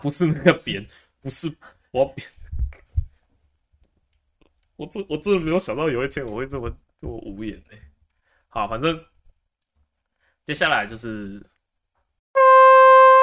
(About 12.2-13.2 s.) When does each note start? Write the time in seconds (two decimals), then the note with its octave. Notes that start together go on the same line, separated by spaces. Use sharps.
12.38 C5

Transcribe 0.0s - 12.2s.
不是那个扁，不是我要扁。我真我真的没有想到有一天我会这么这么无言呢。好，反正接下来就是